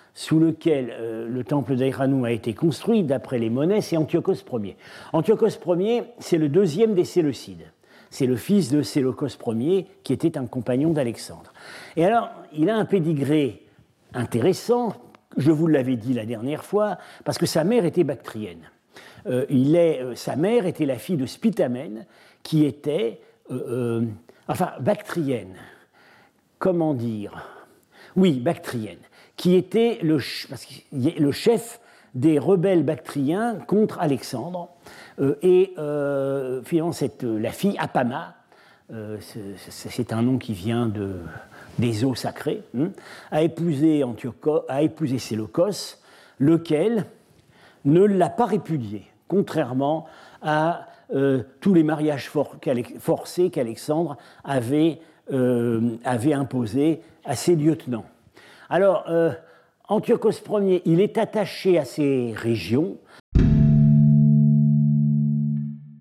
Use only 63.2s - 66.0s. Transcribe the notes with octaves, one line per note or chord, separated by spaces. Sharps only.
D3 A3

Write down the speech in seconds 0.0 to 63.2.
sous lequel euh, le temple d'Aïranou a été construit, d'après les monnaies, c'est Antiochos Ier. Antiochos Ier, c'est le deuxième des Séleucides. C'est le fils de Séleucos Ier, qui était un compagnon d'Alexandre. Et alors, il a un pédigré intéressant, je vous l'avais dit la dernière fois, parce que sa mère était bactrienne. Euh, il est, euh, sa mère était la fille de Spitamène, qui était, enfin, bactrienne. Comment dire? Oui, bactrienne qui était le, le chef des rebelles bactriens contre Alexandre. Euh, et euh, finalement, cette, la fille Apama, euh, c'est un nom qui vient de, des eaux sacrées, hein, a, épousé a épousé Séleucos, lequel ne l'a pas répudié, contrairement à tous les mariages forcés qu'Alexandre avait, avait imposés à ses lieutenants. Alors, euh, Antiochos Ier, il est attaché à ces régions